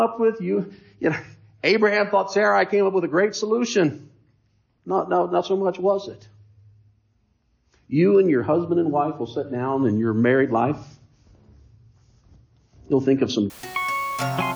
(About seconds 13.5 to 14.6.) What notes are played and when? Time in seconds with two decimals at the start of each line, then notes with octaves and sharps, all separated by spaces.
13.63 F#4
13.76 C#6
13.88 C#5
14.19 C3 F3 C#5
14.39 F#3 G#5 C6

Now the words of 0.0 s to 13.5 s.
up with, you, you know, Abraham thought Sarai came up with a great solution. Not, no, not so much was it. You and your husband and wife will sit down in your married life. You'll think of some